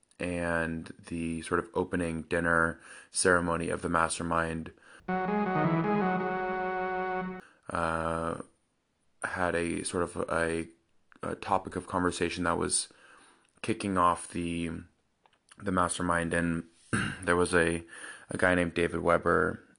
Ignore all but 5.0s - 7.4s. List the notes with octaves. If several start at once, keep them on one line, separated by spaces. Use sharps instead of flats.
F#3
G#3
F#3
D#3
E3
G#3
F#3
F#3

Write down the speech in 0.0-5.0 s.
and the sort of opening dinner ceremony of the mastermind